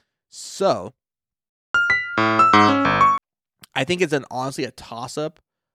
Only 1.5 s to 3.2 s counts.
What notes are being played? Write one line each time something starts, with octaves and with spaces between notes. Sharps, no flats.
F6
B6
A2
E6
G#2
C#4
G1
C#6